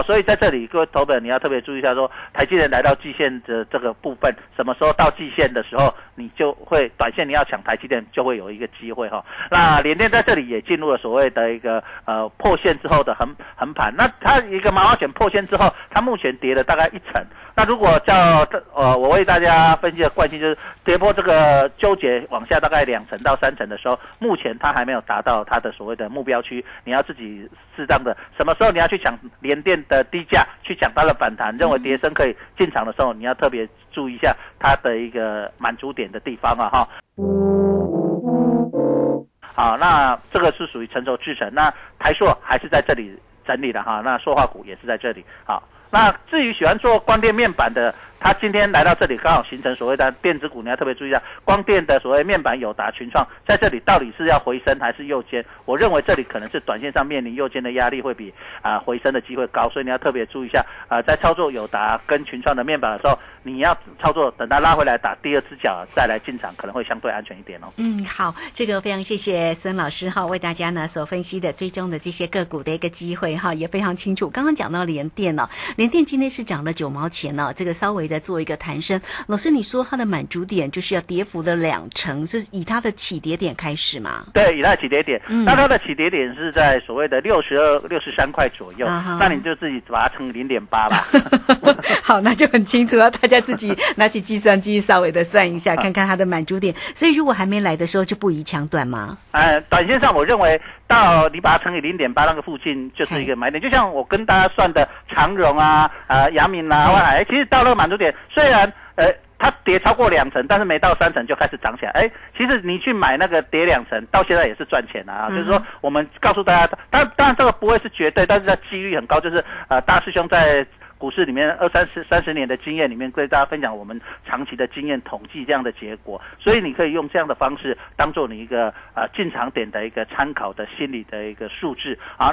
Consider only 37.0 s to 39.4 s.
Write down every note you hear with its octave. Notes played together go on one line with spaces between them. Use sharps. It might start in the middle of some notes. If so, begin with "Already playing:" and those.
F2 G3
D#3 F3 F#3 G#3 E4
E3 A#3 B3
C#3 A#3 D4 E4 B4 C5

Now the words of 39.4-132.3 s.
好，那这个是属于成熟制成，那台硕还是在这里整理的哈，那硕化股也是在这里好。那至于喜欢做光电面板的。他今天来到这里，刚好形成所谓的电子股，你要特别注意一下，光电的所谓面板友达群创在这里到底是要回升还是右肩？我认为这里可能是短线上面临右肩的压力会比啊回升的机会高，所以你要特别注意一下啊，在操作友达跟群创的面板的时候，你要操作等它拉回来打第二只脚再来进场，可能会相对安全一点哦。嗯，好，这个非常谢谢孙老师哈，为大家呢所分析的最终的这些个股的一个机会哈，也非常清楚。刚刚讲到联电呢，联电今天是涨了九毛钱呢，这个稍微。的做一个弹升，老师，你说它的满足点就是要跌幅的两成，是以它的起跌点开始吗？对，以它的起跌点，那它的起跌点是在所谓的六十二、六十三块左右，那你就自己把它乘零点八吧。好，那就很清楚了，大家自己拿起计算机稍微的算一下，看看它的满足点。所以如果还没来的时候，就不宜抢短吗？呃，短线上我认为到你把它乘以零点八那个附近就是一个买点，就像我跟大家算的长荣啊、啊阳明啊、万海，其实到那个满足点。虽然呃它跌超过两成，但是没到三成就开始涨起来。哎，其实你去买那个跌两成，到现在也是赚钱啊。就是说，我们告诉大家，当当然这个不会是绝对，但是它几率很高。就是呃大师兄在。股市里面二三十三十年的经验里面，跟大家分享我们长期的经验统计这样的结果，所以你可以用这样的方式当做你一个呃进场点的一个参考的心理的一个数字啊。